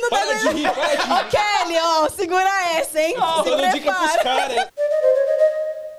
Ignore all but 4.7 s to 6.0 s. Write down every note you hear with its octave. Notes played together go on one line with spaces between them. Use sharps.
D5
D#5
C5
C#5
D#5
D#5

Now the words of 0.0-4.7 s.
não tá Para de rir, para de rir. Ó, Kelly, ó, segura essa, hein? Tô Se dando dica pros caras.